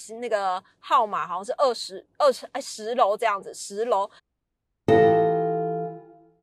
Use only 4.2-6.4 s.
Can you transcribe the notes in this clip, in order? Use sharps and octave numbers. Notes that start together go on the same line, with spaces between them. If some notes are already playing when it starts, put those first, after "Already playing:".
E3 F4 G4 A4 D#5